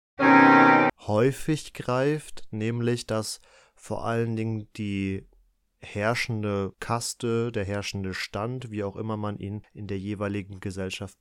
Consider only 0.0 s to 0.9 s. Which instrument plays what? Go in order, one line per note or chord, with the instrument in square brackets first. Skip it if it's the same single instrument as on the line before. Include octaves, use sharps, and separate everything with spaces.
[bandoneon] B2 D#3 C4 [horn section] C#4 [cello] D#4 G4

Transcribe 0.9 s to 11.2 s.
häufig greift, nämlich dass vor allen Dingen die herrschende Kaste, der herrschende Stand, wie auch immer man ihn in der jeweiligen Gesellschaft